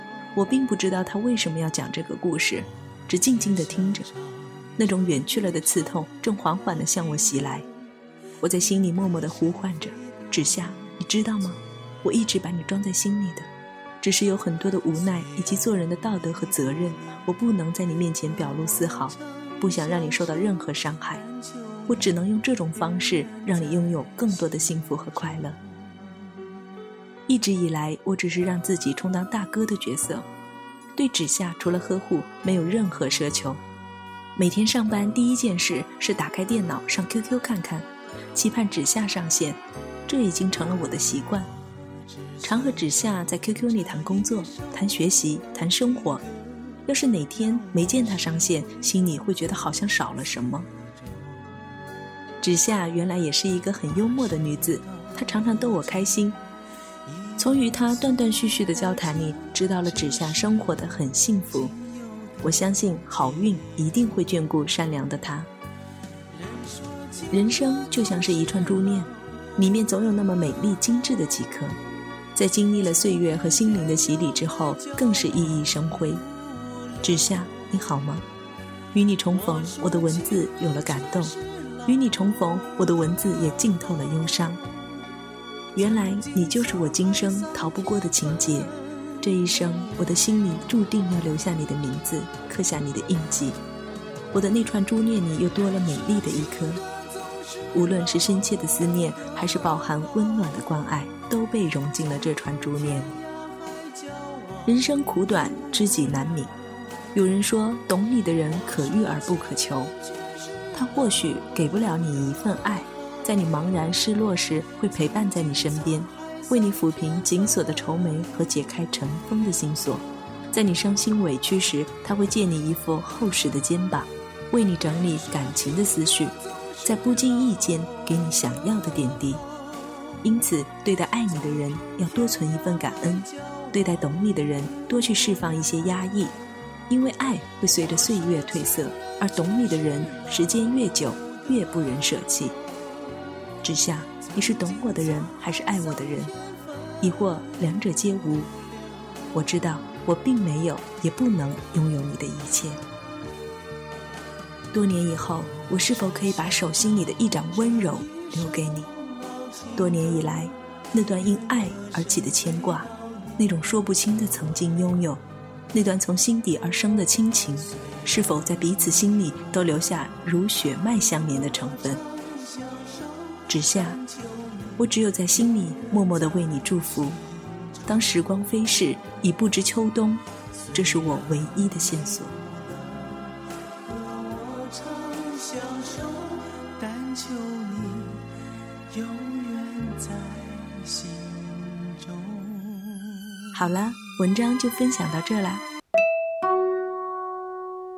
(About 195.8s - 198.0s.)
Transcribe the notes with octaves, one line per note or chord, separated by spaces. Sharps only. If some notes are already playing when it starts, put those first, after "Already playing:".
E5 E7
F#4